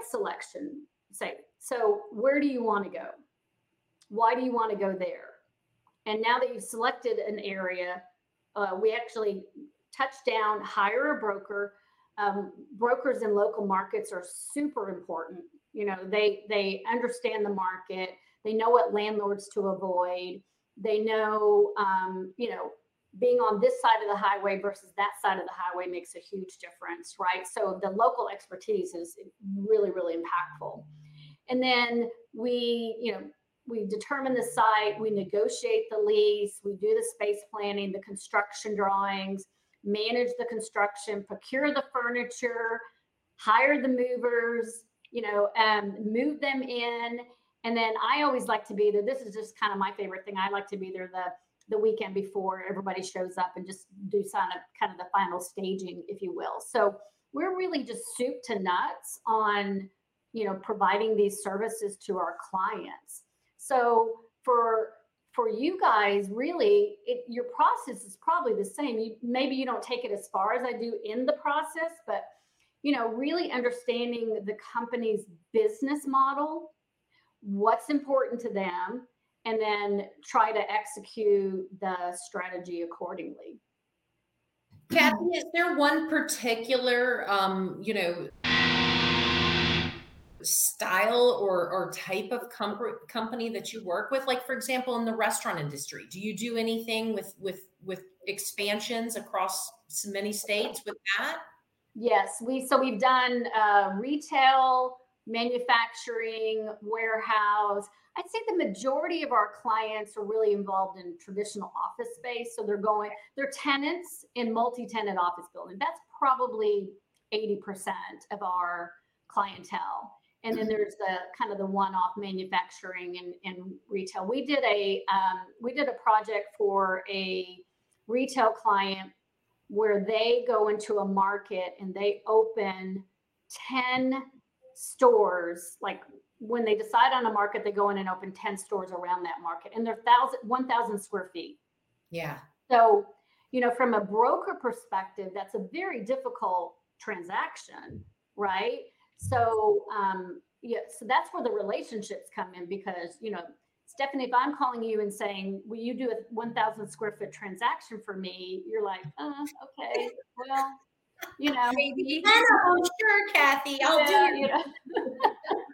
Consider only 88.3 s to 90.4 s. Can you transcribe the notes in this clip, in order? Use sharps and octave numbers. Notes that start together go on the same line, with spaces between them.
E2 A#2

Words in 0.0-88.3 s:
selection. Say so where do you want to go? Why do you want to go there and now that you've selected an area, uh, we actually touch down, hire a broker. Um, brokers in local markets are super important. You know, they they understand the market. They know what landlords to avoid. They know, um, you know, being on this side of the highway versus that side of the highway makes a huge difference, right? So the local expertise is really, really impactful. And then we, you know, we determine the site, we negotiate the lease, we do the space planning, the construction drawings, manage the construction, procure the furniture, hire the movers, you know, um, move them in. And then I always like to be there. This is just kind of my favorite thing. I like to be there the the weekend before everybody shows up and just do sign up kind of the final staging, if you will. So we're really just soup to nuts on, you know, providing these services to our clients. So for for you guys, really, it, your process is probably the same. You, maybe you don't take it as far as I do in the process, but you know, really understanding the company's business model, what's important to them, and then try to execute the strategy accordingly. Kathy, is there one particular, um, you know,